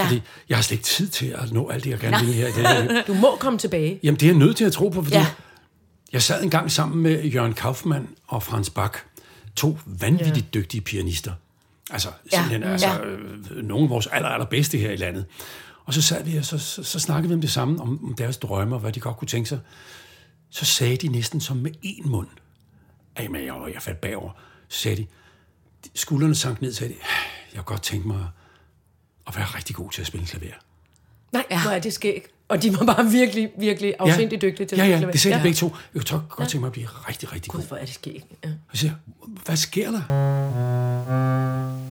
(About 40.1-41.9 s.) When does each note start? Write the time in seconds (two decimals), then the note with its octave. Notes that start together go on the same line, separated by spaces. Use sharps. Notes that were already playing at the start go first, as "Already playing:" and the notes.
Already playing: C#3
40.53 B2
41.08 C3